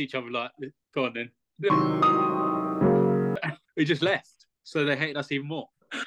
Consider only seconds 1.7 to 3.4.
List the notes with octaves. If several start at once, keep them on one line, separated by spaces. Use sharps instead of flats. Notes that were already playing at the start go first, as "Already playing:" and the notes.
Already playing: C3 D#3 F#3 C6 C#6
D#6
C#3 F#3 A#3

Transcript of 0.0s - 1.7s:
each other like, "Go on then."